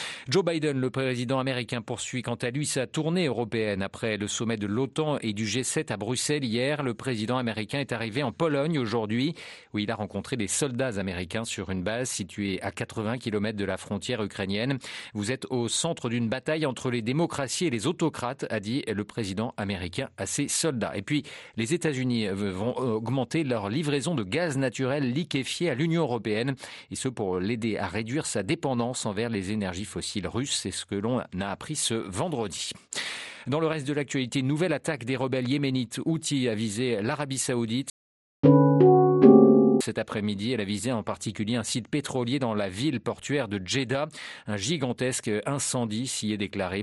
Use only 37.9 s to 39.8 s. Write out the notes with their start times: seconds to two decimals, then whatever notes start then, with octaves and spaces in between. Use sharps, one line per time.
38.43 D3 C#4 B4
38.80 F#4
39.22 A3 A#3 C4 C#4 G4 G#4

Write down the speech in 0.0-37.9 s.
Joe Biden, le président américain, poursuit quant à lui sa tournée européenne après le sommet de l'OTAN et du G7 à Bruxelles hier. Le président américain est arrivé en Pologne aujourd'hui, où il a rencontré des soldats américains sur une base située à 80 km de la frontière ukrainienne. Vous êtes au centre d'une bataille entre les démocraties et les autocrates, a dit le président américain à ses soldats. Et puis, les États-Unis vont augmenter leur livraison de gaz naturel liquéfié à l'Union européenne, et ce pour l'aider à réduire sa dépendance envers les énergies fossiles russes. C'est ce que l'on a appris ce vendredi. Dans le reste de l'actualité, nouvelle attaque des rebelles yéménites Houthis a visé l'Arabie Saoudite